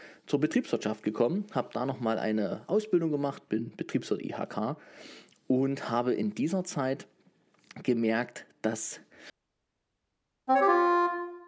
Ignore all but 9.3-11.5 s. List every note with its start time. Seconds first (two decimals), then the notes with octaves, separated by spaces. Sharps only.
10.49 C4
10.55 C#5
10.61 G4
10.67 F4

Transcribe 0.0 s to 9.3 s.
zur Betriebswirtschaft gekommen, habe da nochmal eine Ausbildung gemacht, bin Betriebswirt IHK und habe in dieser Zeit gemerkt, dass,